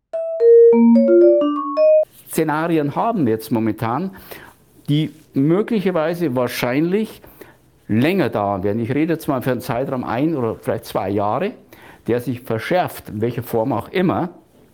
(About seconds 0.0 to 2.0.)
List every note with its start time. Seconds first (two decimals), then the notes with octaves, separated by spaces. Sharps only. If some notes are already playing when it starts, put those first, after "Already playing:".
0.13 E5
0.40 A#4
0.73 A#3
0.95 C#5
1.08 F4
1.21 D5
1.41 D4
1.56 C#6
1.77 D#5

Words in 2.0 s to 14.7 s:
Szenarien haben jetzt momentan, die möglicherweise wahrscheinlich länger dauern werden. Ich rede jetzt mal für einen Zeitraum ein oder vielleicht zwei Jahre, der sich verschärft, in welcher Form auch immer.